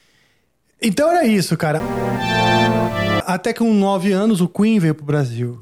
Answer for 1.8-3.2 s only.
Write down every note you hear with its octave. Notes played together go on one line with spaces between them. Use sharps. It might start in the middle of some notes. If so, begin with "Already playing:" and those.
Already playing: B2 G3 A#3
A#2 F3 A3 G5 A5
G#2 F3 D5 E5